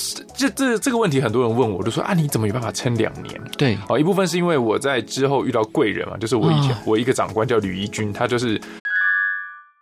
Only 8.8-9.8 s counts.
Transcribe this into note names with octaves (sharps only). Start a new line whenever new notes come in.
G#6
F#6
A6
D6